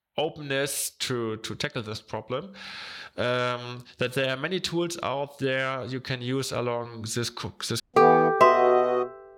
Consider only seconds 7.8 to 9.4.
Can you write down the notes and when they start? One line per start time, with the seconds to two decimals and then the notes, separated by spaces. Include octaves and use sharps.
7.96 E3 B3 G4 A4
8.41 B2 F#4 B4 D#5 E5 C6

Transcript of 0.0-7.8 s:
openness to to tackle this problem. Um, that there are many tools out there you can use along this co this